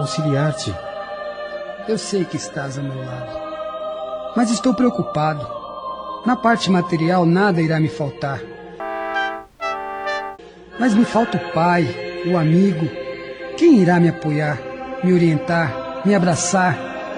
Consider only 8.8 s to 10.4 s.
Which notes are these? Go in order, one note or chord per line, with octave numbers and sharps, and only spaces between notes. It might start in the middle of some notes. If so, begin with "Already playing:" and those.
Already playing: A3 E4 G4
G5
A3 D4 G4 E5
D5